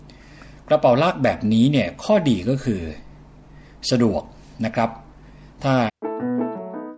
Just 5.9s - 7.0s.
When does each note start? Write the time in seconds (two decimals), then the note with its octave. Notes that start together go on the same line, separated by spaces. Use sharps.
6.02 A3 E4 A4
6.19 B2 B3
6.38 A3 E4 A4
6.55 F#3 A3
6.73 B3 D#4